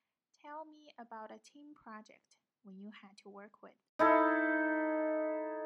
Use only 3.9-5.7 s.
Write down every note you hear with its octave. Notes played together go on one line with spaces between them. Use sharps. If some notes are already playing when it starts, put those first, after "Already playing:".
D#4 E4 A4